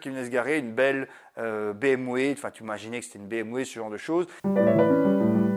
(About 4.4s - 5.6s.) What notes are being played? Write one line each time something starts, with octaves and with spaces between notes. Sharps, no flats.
G3
A2 B4 D5
C#5 E5
E3 B4 D5
C#4
G3
A2
G3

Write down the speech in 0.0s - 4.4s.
qui venait se garer, une belle euh, BMW, enfin tu imaginais que c'était une BMW, ce genre de choses.